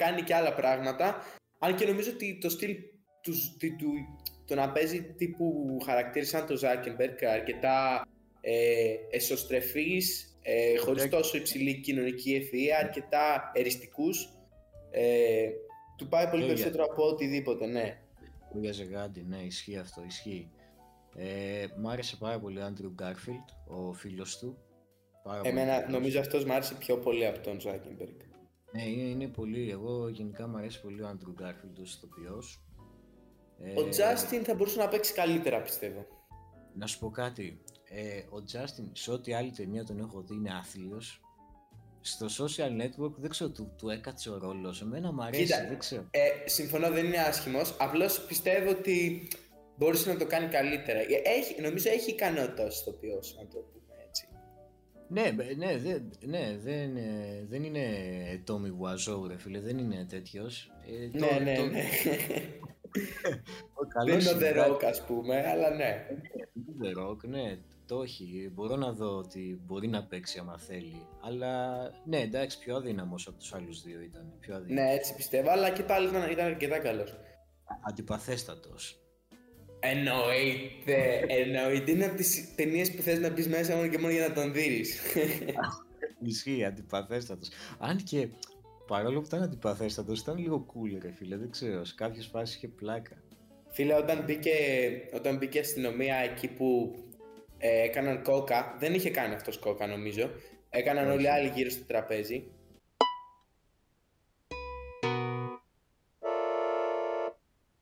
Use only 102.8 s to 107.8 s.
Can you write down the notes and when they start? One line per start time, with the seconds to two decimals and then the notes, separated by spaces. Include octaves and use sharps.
103.01 B5
104.51 C2 B4
105.03 B2 B3 F#4 A#4
106.23 F4 A4 A#4 C#5 D5 E5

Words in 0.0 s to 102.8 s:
κάνει και άλλα πράγματα, αν και νομίζω ότι το στυλ τους, του, του το να παίζει τύπου χαρακτήρες σαν τον Zuckerberg αρκετά ε, εσωστρεφείς, ε, χωρίς τόσο υψηλή κοινωνική ευφυΐα, αρκετά εριστικούς. Ε, του πάει πολύ περισσότερο από οτιδήποτε, ναι. Για Ζεγάντι, ναι, ισχύει αυτό, ισχύει. Ε, μ' άρεσε πάρα πολύ ο Andrew Garfield, ο φίλος του. Πάρα Εμένα πολύ νομίζω αυτός μ' άρεσε πιο πολύ από τον Zuckerberg. Ναι, είναι, είναι πολύ. Εγώ γενικά μου αρέσει πολύ ο Andrew Garfield ως ηθοποιός. Ο Τζάστιν θα μπορούσε να παίξει καλύτερα, πιστεύω. Να σου πω κάτι ε, ο Justin σε ό,τι άλλη ταινία τον έχω δει είναι άθλιος στο social network δεν ξέρω του, του έκατσε ο ρόλος. Εμένα μου αρέσει, Κοίτα, δεν ξέρω. Ε, συμφωνώ, δεν είναι άσχημος. Απλώς πιστεύω ότι μπορούσε να το κάνει καλύτερα. Ε, έχει, νομίζω έχει ικανότητα στο οποίο να το πούμε έτσι. Ναι, ναι, δε, ναι δεν, δεν είναι Tommy Wiseau, ρε φίλε, δεν είναι τέτοιος. Ε, ναι, ναι, το, ναι. δεν είναι ο The Rock, ας πούμε, αλλά ναι. The Rock, ναι το όχι. Μπορώ να δω ότι μπορεί να παίξει άμα θέλει. Αλλά ναι, εντάξει, πιο αδύναμος από τους άλλους δύο ήταν. Πιο Ναι, έτσι πιστεύω, αλλά και πάλι ήταν, ήταν αρκετά καλός. Αντιπαθέστατος. Εννοείται, εννοείται. Είναι από τις ταινίες που θες να μπεις μέσα μόνο και μόνο για να τον δεις. Ισχύει, αντιπαθέστατος. Αν και παρόλο που ήταν αντιπαθέστατος, ήταν λίγο cool, ρε φίλε. Δεν ξέρω, σε κάποιες φάσεις είχε πλάκα. Φίλε, όταν μπήκε, όταν μπήκε αστυνομία εκεί που ε, έκαναν κόκα. Δεν είχε κάνει αυτός κόκα νομίζω. Έκαναν όλοι οι άλλοι γύρω στο τραπέζι.